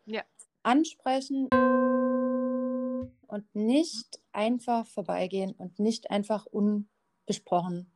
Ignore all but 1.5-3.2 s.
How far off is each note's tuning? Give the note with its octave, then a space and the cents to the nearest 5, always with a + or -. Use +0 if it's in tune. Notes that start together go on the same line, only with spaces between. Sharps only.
B3 +5 C5 -10